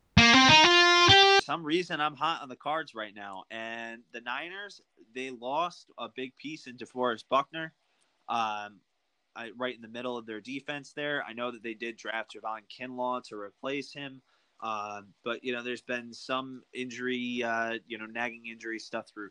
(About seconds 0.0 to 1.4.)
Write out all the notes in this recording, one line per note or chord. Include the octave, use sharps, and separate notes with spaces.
A#3
C4
D#4
F4
G4